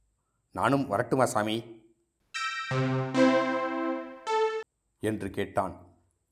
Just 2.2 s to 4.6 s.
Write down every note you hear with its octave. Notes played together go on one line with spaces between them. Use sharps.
E6 G6 A#6 D7
C3
C4 E4 C5
A4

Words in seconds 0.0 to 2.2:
நானும் வரட்டுமா சாமி?